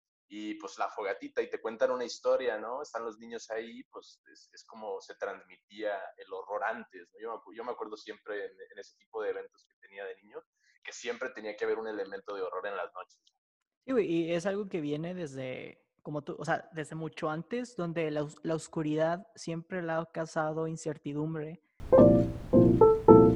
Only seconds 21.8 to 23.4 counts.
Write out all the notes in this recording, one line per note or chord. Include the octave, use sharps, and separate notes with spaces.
C5
C2 A#2 F3 D5
C2 A#2 F3 C5
A4
C2 A#2 F3 A4